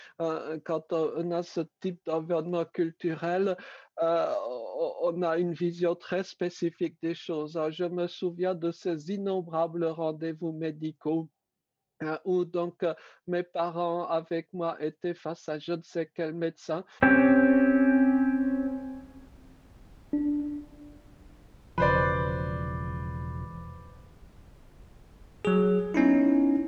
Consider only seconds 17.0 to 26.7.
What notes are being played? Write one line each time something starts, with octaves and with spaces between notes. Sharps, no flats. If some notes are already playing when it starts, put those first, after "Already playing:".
C4 C#4 G4
D4
E1 C#3 F3 B4 C5 D5
F#3 G#4
B3 C#4 D#4 E4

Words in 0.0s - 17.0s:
quand on a ce type d'environnement culturel, euh, on a une vision très spécifique des choses. Hein. Je me souviens de ces innombrables rendez-vous médicaux où donc euh, mes parents avec moi étaient face à je ne sais quel médecin.